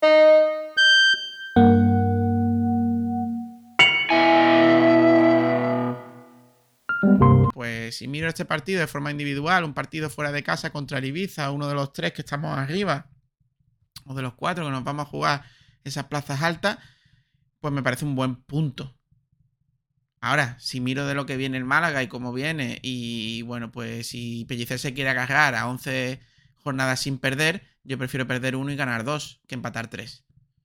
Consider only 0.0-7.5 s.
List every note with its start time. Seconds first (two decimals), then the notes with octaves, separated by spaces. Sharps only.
0.03 D#4
0.77 G6
1.56 G2 A#3 F#5
3.79 C#7 F7 F#7
4.10 B2 E4 E5 G#5
6.89 F6
7.03 G3 G#3 B3
7.18 G#1 C#2 G2 C3 A#3 C6